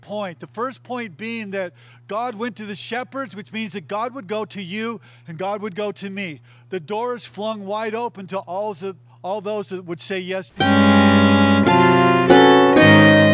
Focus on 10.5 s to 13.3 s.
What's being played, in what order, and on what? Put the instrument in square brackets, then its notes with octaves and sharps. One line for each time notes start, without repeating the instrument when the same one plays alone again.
[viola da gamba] G2 G#3 C#4 [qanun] G5
[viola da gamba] C3 F#3 F4 [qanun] F5 A5
[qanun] C#4 F#4 B4 [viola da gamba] A4
[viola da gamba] G#2 D#3 D#5 [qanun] D#4 C#5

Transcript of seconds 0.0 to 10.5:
point. The first point being that God went to the shepherds, which means that God would go to you and God would go to me. The door is flung wide open to all, the, all those that would say yes